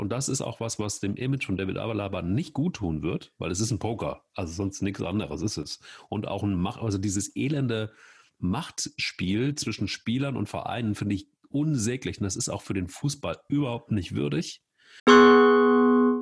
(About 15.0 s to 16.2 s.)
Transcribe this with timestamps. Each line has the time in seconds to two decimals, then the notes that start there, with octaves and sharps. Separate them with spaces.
15.07 B3 G#4 C6 C#6 F#6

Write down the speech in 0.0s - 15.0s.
Und das ist auch was, was dem Image von David Avalaba nicht gut tun wird, weil es ist ein Poker. Also sonst nichts anderes ist es. Und auch ein Macht, also dieses elende Machtspiel zwischen Spielern und Vereinen finde ich unsäglich. Und das ist auch für den Fußball überhaupt nicht würdig.